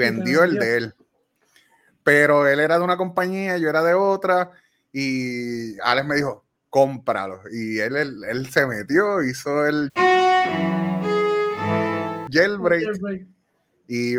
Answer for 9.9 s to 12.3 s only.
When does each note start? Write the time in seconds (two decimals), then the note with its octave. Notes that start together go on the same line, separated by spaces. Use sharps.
9.98 F#4
10.50 F#2 E3
11.03 G#4
11.55 G#2 E3 A4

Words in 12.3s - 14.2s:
jailbreak, y